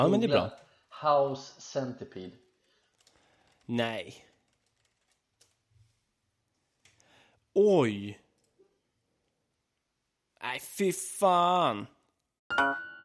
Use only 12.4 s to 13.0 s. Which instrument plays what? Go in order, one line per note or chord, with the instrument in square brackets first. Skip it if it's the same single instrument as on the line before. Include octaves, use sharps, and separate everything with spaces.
[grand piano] F6
[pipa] C#3 [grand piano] F#6